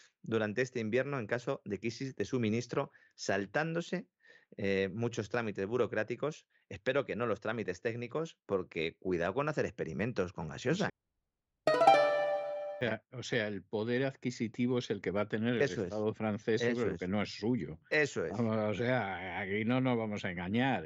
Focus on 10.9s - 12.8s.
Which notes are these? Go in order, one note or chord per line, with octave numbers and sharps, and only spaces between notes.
D#5
B4
E5
G5
D5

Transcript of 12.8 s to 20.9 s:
¿eh? O sea, el poder adquisitivo es el que va a tener el Estado francés, pero que no es suyo. Eso es. o sea, aquí no nos vamos a engañar.